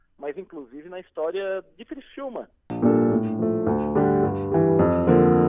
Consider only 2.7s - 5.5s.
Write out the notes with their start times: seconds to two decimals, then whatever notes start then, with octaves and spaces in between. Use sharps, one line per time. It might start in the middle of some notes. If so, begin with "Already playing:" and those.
Already playing: A#1
2.82 A#2 G3 D4 A4
3.11 A2
3.39 F3 A3
3.67 D2
3.95 D3 G3 D4 G4
4.23 G2
4.52 E3 G3
4.79 F2
5.07 D3 F3 A#3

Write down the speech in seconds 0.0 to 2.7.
mas inclusive na história de Criciúma.